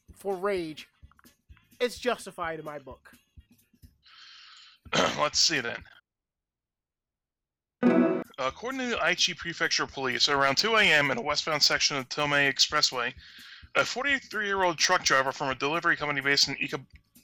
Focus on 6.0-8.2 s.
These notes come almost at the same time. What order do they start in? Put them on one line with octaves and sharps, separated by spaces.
B3 F#3 E4